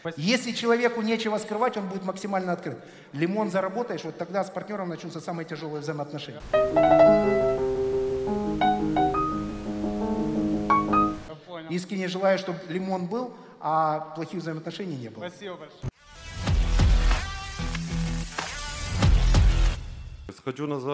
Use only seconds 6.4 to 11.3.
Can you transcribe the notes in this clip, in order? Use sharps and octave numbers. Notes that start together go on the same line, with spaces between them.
C3 D#5
D#3
E5
F#5
D#3 E5
E5
G#3
C3
C3
C3
C3
C3
C3
G#3
D#3
G#3 F#5
D#3
C3 F#5
D#3 D#6
G#2
G#2
G#2
G#2
A3
D#3
G#2
G#2
D#3 C#6
G#2 D#6